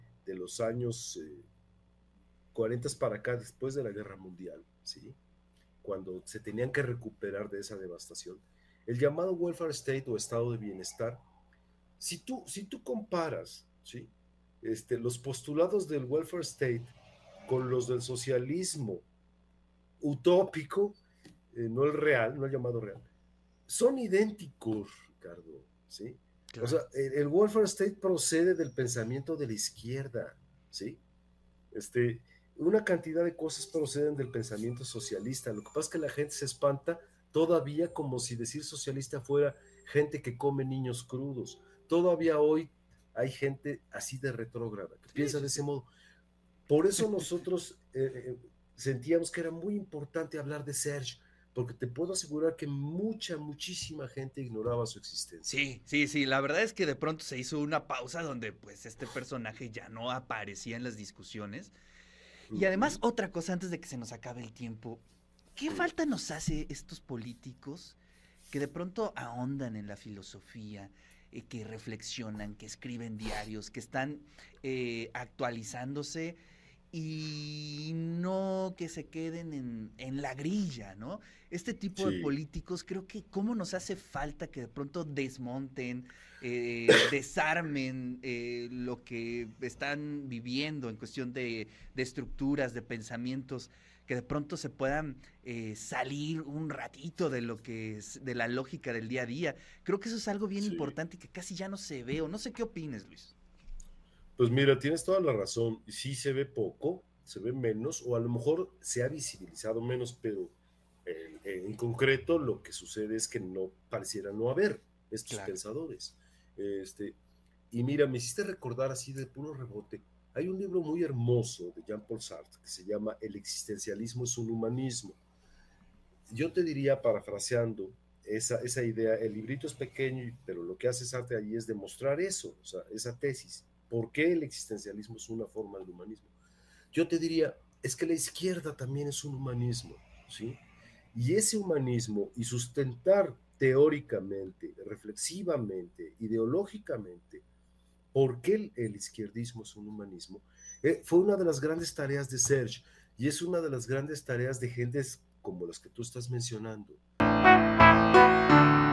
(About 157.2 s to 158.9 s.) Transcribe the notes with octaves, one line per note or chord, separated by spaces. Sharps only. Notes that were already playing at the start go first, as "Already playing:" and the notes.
Already playing: A1 D4
A2 F#4
A1 E4
B3 F#4
D3 D4